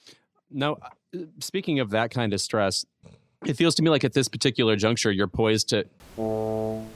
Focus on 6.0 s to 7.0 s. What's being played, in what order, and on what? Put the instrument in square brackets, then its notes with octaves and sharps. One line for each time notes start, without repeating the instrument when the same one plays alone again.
[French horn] A2